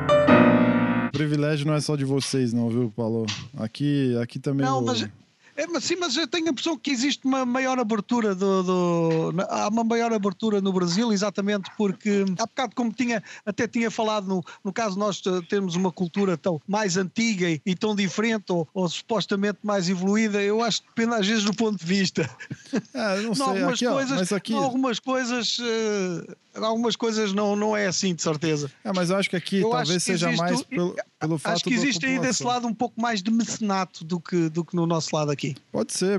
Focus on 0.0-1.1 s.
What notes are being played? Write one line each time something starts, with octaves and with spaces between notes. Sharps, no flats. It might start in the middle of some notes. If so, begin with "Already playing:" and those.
Already playing: F1 D3
D5
B1 A#2 F3 B3 D4 D#5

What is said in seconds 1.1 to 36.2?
privilégio não é só de vocês, não, viu, Paulo? Aqui, aqui também. Não, o- mas É, mas sim, mas eu tenho a impressão que existe uma maior abertura do, do- há uma maior abertura no Brasil, exatamente porque há bocado como tinha, até tinha falado no, no caso nós termos uma cultura tão mais antiga e, e tão diferente ou, ou supostamente mais evoluída, eu acho que depende às vezes do ponto de vista. Eu não sei, algumas aqui, ó, coisas, mas aqui. algumas coisas, em algumas coisas não, não é assim, de certeza. É, mas eu acho que aqui Eu talvez que seja existe mais pelo, pelo fato Acho que existe aí desse lado um pouco mais de mecenato do que, do que no nosso lado aqui. Pode ser,